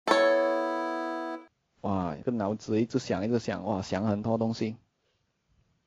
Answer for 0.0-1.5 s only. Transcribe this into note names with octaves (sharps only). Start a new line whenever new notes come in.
B3 E4 A4 C#5